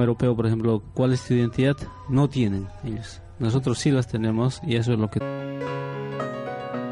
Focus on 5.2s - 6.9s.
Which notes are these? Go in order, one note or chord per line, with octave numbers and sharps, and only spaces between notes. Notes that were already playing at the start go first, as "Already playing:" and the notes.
Already playing: C#3 C#5
C#4
B4
C#3 C#5
G#3
C#5
B2 D#5
C#5
B3 F#5
C#5
B2 D#5